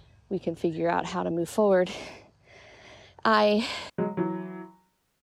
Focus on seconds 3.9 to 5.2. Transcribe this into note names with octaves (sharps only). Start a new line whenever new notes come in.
F#3 G#3
E3 F#3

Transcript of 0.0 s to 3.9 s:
we can figure out how to move forward. I